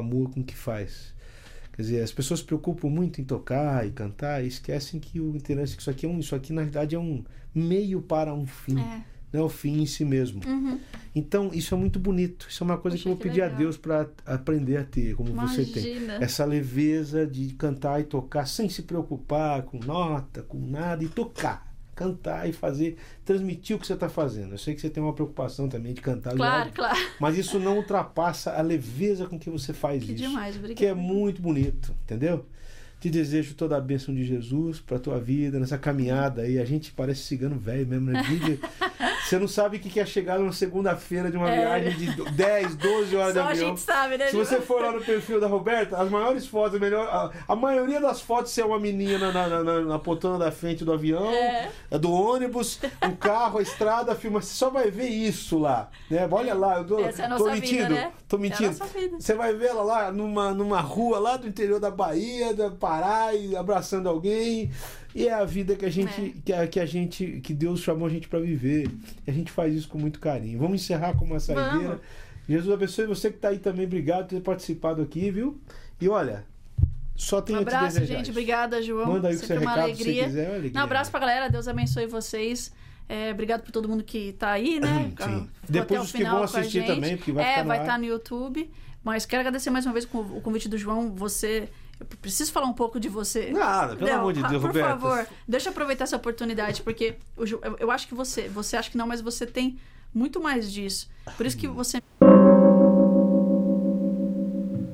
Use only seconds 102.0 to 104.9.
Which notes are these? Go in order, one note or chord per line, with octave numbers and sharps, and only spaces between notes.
F#3 G3 C4 D#4 C5 C#5